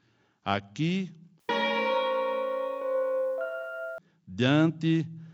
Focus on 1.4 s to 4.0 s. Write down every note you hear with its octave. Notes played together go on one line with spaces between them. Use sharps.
A3 C#4 A#4
C5
C5
E5 F6